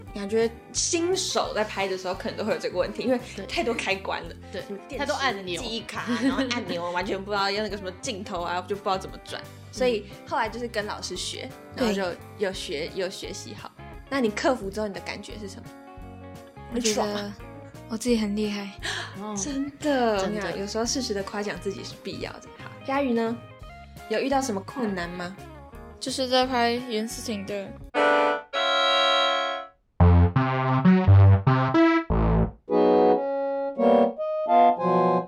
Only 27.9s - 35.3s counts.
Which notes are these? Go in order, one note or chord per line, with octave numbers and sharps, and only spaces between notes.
C#3 A3 B3 C4 D4
C#4 F4 A#4 C#5 E5 F#5
F2
C3
F#3
G2
C3
E4
A1
F#3 B3 D#4 F#4 G#4 B4
C#4
G3 A#3 B3 C#5
D#5
B3 F4 D#5 F5 A5
B2 F3 F#3 C5 G#5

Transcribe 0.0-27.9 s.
感觉新手在拍的时候可能都会有这个问题，因为太多开关了，对太多按钮记忆卡，然后按钮完全不知道要那个什么镜头啊，就不知道怎么转，所以后来就是跟老师学，然后就有学有学习好。那你克服之后，你的感觉是什么？我觉很爽我自己很厉害。哦真的，真的有时候适时的夸奖自己是必要的。好，佳宇呢，有遇到什么困难吗？就是在拍袁思婷的